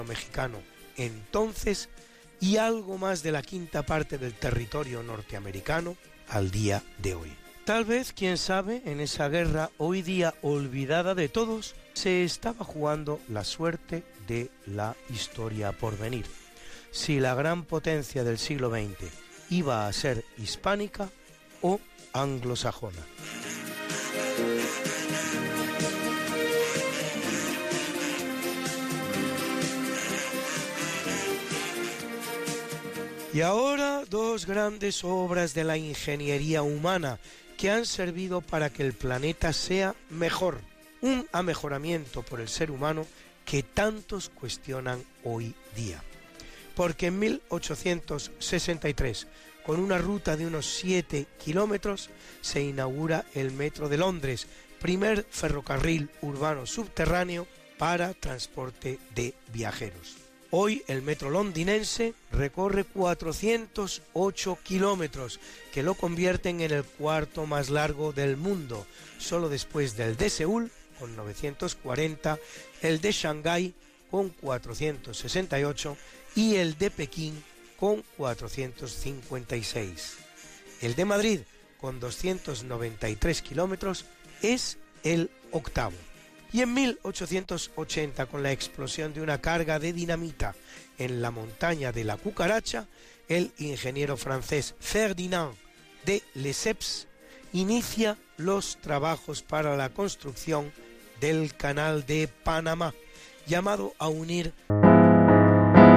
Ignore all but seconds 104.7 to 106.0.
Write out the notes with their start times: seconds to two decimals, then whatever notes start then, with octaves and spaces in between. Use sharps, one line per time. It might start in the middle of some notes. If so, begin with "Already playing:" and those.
Already playing: G#2
104.83 F3 G#3 B3 E4
105.28 G#2
105.74 F3 G#3 B3 E4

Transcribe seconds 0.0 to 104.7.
mexicano entonces y algo más de la quinta parte del territorio norteamericano al día de hoy. Tal vez, quién sabe, en esa guerra hoy día olvidada de todos, se estaba jugando la suerte de la historia por venir si la gran potencia del siglo XX iba a ser hispánica o anglosajona. Y ahora dos grandes obras de la ingeniería humana que han servido para que el planeta sea mejor, un amejoramiento por el ser humano que tantos cuestionan hoy día porque en 1863, con una ruta de unos 7 kilómetros, se inaugura el Metro de Londres, primer ferrocarril urbano subterráneo para transporte de viajeros. Hoy el metro londinense recorre 408 kilómetros, que lo convierten en el cuarto más largo del mundo, solo después del de Seúl, con 940, el de Shanghái, con 468 y el de Pekín con 456. El de Madrid, con 293 kilómetros, es el octavo. Y en 1880, con la explosión de una carga de dinamita en la montaña de la Cucaracha, el ingeniero francés Ferdinand de Lesseps inicia los trabajos para la construcción del canal de Panamá, llamado a unir